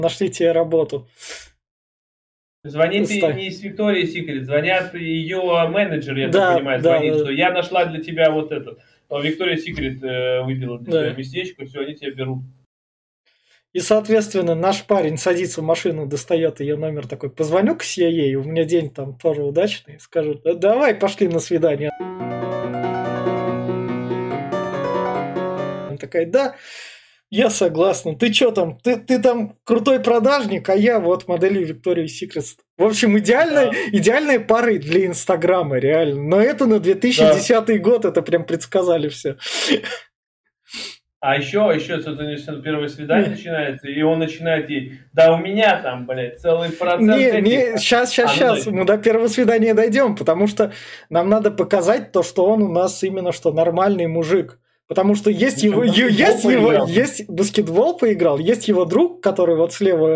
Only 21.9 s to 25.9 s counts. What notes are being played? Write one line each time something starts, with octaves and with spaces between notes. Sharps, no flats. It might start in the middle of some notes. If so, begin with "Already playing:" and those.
Already playing: F#5
F#3
B2 F5
D5
F#3 C#5
D5
B2
F5
F#3 F#5
F#5
B2 D5
C#5
F#3 F5
C#5
B2
F#3
B2
F#3
C#3 F5
F#3 D5
D5
C#3 C#5
B4
F#3 D5
F#5
C#3 F5
F#3 C#5
C#3 D5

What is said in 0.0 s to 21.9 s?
нашли тебе работу. Звонит Ставь. не из Виктории Секрет, звонят ее менеджер, я да, так понимаю, да, звонит, да. что я нашла для тебя вот этот. Виктория Секрет э, выбила для да. тебя местечко, все, они тебя берут. И, соответственно, наш парень садится в машину, достает ее номер такой, позвоню к CIA, у меня день там тоже удачный, скажут, давай, пошли на свидание.